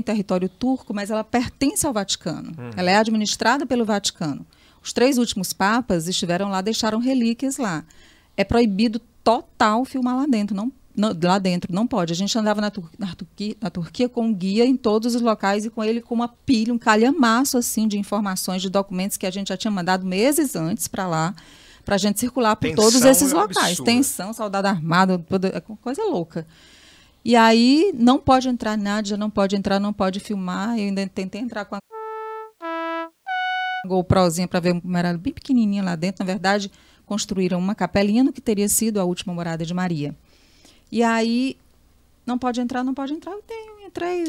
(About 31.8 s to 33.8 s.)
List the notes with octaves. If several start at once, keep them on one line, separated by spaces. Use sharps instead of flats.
A4
E4
F#5